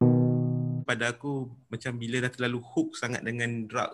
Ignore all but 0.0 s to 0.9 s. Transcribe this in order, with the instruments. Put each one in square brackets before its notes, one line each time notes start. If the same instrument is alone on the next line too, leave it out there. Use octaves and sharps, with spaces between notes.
[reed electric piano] B2 D#3